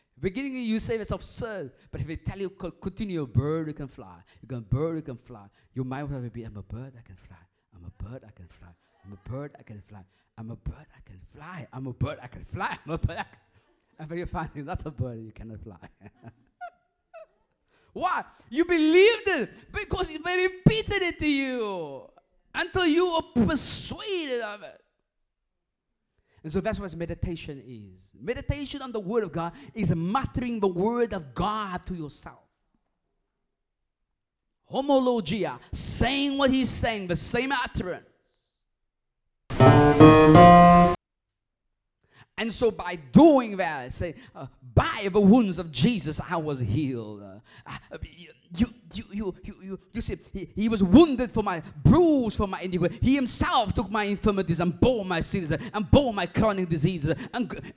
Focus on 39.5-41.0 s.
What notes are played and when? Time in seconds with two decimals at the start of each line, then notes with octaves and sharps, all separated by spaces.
39.60 C3
39.66 D3
40.00 D#3
40.35 F3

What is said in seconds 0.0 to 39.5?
Beginning you say it's absurd, but if they tell you continue, you're a bird, you can fly. You can bird, you can fly. You might well be, I'm a bird, I can fly. I'm a bird, I can fly. I'm a bird, I can fly. I'm a bird, I can fly. I'm a bird, I can fly. I'm a bird, I can. And then you find you're not a bird, you cannot fly. Why? You believed it because they repeated it to you until you were persuaded of it. And so that's what meditation is. Meditation on the Word of God is muttering the Word of God to yourself. Homologia, saying what He's saying, the same utterance.